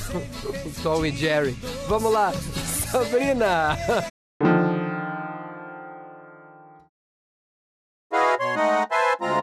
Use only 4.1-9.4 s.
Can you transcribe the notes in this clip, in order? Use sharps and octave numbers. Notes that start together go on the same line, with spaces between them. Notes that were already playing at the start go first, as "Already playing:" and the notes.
D3 D#3 F3
E4 F#4 G#4 B4 D#5 F5
B2 C#5 C6
G#3 A3 D#4 D#5 F#5
B4 C5 E5 G#5 A5 C6
D2 G#3 C4 F4 A#5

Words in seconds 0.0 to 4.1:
o Tom e Jerry. Vamos lá. Sabrina.